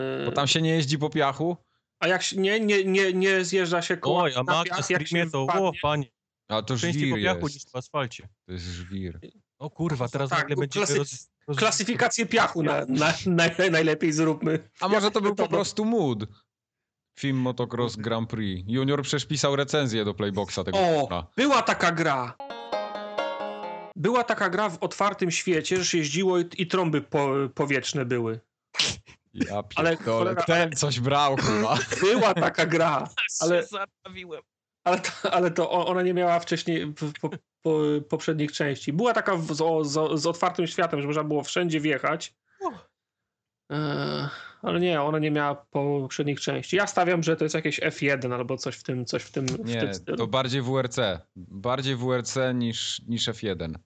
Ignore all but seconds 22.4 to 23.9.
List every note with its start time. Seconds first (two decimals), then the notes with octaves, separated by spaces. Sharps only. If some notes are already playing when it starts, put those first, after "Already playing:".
Already playing: C#4
22.50 A#3
22.72 G#3 C5 D#5
22.95 G#3
23.18 D#4 C#5 F5
23.40 G#3
23.63 F3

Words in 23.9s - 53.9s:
Była taka gra w otwartym świecie, że się jeździło i, i trąby po, powietrzne były. Ja Ale pierdolę, cholera, ten coś brał chyba. Była taka gra, ale, Zatrawiłem. Ale, to, ale to ona nie miała wcześniej w, po, po, poprzednich części. Była taka w, z, z, z otwartym światem, że można było wszędzie wjechać. E, ale nie, ona nie miała poprzednich części. Ja stawiam, że to jest jakieś F1 albo coś w tym, coś w tym, w Nie, tym stylu. to bardziej WRC. Bardziej WRC niż, niż F1.